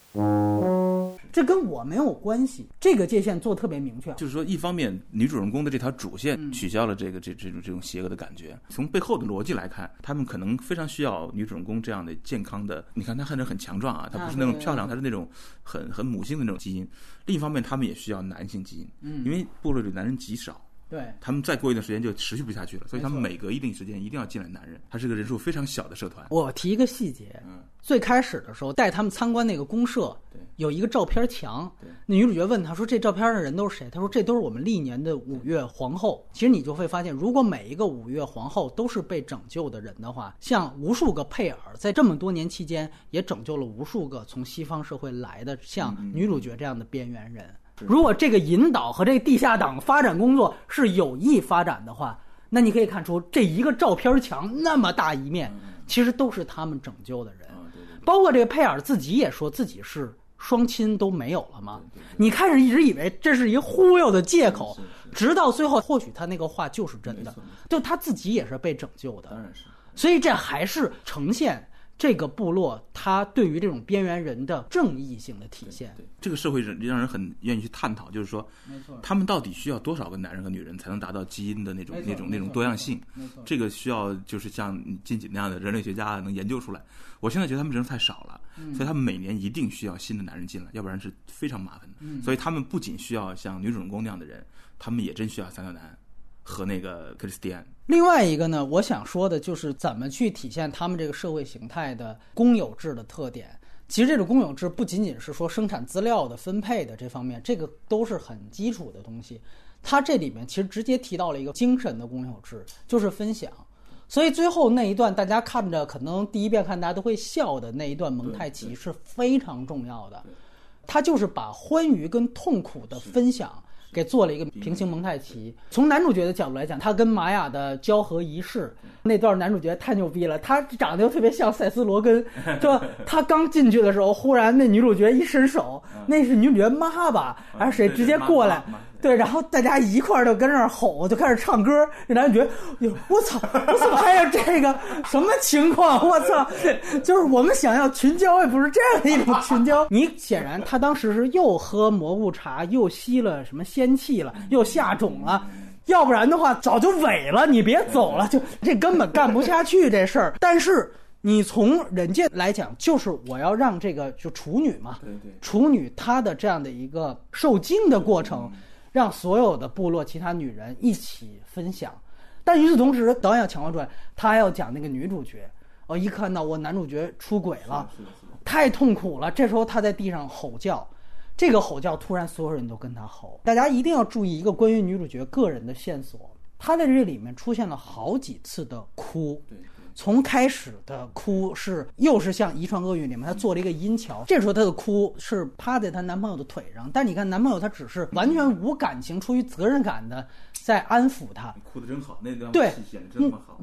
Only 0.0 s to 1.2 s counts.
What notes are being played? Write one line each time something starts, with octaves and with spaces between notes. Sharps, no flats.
G#2
F#3